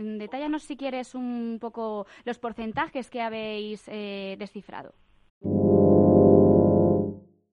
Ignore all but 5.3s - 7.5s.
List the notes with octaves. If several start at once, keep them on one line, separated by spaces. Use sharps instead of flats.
G1 E2 G2 F3 G3 G#3